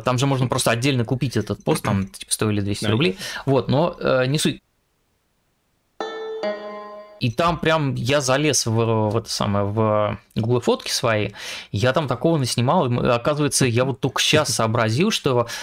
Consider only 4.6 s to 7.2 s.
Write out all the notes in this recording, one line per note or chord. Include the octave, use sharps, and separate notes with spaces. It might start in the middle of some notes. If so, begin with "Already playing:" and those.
A4
G#3